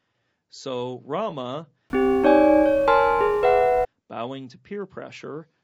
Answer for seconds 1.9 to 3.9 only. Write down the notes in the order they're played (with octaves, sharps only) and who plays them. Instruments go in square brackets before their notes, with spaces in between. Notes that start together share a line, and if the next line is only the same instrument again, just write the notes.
[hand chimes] C4 G4
D#4 C#5 D5 G#5
C#5
A#4 G#5 A5 C6 F6
G#4
B4 E5 F#5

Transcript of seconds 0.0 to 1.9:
So Rama,